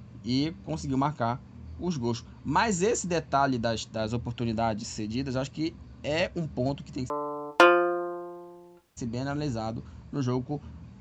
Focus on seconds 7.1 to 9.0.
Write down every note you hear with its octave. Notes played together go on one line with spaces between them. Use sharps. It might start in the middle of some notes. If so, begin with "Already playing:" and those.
Already playing: D3
F3